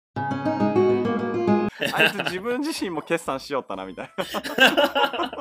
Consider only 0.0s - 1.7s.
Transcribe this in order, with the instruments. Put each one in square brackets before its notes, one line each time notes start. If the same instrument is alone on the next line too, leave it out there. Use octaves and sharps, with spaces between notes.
[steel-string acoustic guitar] C#3
C#4
D#4
G#3
F#4
B3
A#3
A#3
F4
G#3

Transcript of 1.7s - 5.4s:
あいつ自分自身も決算しよったなみたいな。